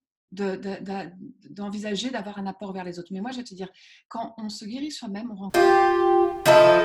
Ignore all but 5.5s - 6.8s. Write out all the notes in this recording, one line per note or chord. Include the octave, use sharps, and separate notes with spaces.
F4 G4
F3 D#4 E4 A4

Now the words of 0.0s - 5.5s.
d'envisager d'avoir un apport vers les autres. Mais moi, je vais te dire, quand on se guérit soi-même,